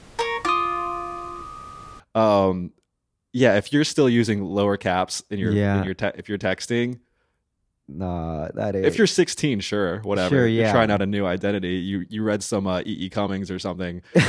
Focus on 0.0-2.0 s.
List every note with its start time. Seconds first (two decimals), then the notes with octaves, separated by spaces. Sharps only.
0.19 A#4 C#5
0.45 F4 D6 D#6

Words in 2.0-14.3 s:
but um, yeah, if you're still using lower caps in your Yeah. in your te- if you're texting, nah, that is. if you're 16, sure, whatever. Sure, You're yeah. trying out a new identity. You you read some uh, E. E. Cummings or something,